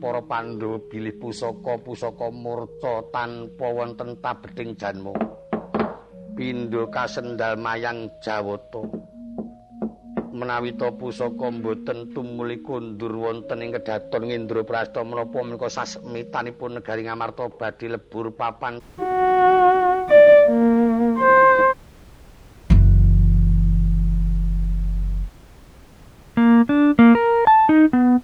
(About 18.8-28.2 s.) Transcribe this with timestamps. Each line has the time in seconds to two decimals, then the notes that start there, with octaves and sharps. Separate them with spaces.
19.03 F#4
20.09 D5
20.47 A#3
21.18 C5
22.70 F#1 E3
26.37 A#3
26.69 D4
26.99 A#3
27.15 A#4
27.47 A5
27.69 D#4
27.93 B3